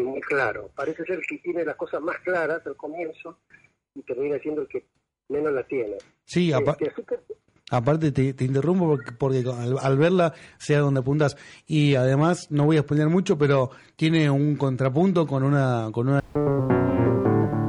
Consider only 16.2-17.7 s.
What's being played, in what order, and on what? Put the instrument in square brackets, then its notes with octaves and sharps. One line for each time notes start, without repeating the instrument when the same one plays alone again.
[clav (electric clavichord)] D3
C#3
C3
[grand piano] F#2 [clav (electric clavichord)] B2
[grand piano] C4
[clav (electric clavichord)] A#2
[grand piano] G3
[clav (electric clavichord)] A2 [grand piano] D3
[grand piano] D3
[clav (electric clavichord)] A2